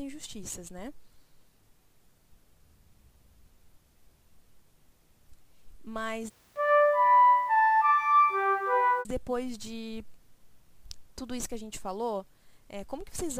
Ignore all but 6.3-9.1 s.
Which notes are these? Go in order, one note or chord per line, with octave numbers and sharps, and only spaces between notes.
D5
B5
A5
D6
G4
B4